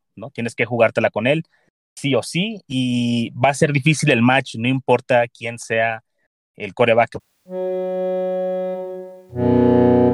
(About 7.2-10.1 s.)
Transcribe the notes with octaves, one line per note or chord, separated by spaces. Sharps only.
F#3
F#2 B2